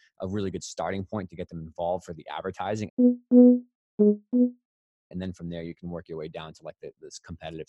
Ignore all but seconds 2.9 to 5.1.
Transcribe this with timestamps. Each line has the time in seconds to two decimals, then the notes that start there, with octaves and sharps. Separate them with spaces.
2.99 B3
3.32 B3
4.00 G#3
4.33 B3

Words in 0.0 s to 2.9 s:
a really good starting point to get them involved for the advertising.